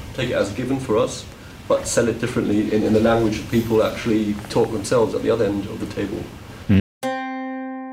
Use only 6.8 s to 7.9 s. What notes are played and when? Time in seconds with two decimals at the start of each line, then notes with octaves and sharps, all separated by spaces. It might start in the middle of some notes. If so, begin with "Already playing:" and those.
7.03 C4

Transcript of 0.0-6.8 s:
take it as a given for us, but sell it differently in, in the language that people actually talk themselves at the other end of the table.